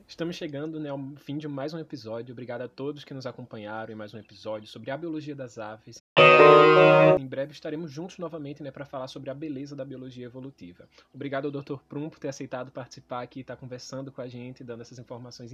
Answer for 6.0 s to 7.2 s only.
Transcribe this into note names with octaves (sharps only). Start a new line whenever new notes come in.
B2 D#3 C#5 D#6
D3 F#4 A#4 C6
F#3